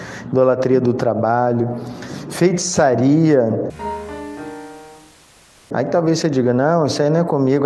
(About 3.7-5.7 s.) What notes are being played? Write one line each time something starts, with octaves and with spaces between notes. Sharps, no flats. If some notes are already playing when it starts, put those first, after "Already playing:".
Already playing: D#2
G#3 A#5
D4
D#3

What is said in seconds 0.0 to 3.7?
idolatria do trabalho. Feitiçaria.